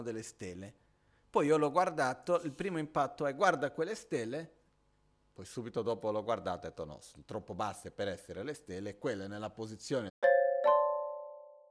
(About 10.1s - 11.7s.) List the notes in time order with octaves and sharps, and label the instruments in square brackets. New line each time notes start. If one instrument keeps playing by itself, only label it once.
[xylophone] C5 C#5 F5 A6
D5 A5 C6